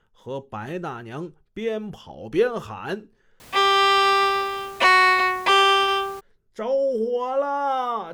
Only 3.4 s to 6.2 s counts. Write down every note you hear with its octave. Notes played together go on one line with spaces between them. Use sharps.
G4
F#4
G4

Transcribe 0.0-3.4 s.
和白大娘边跑边喊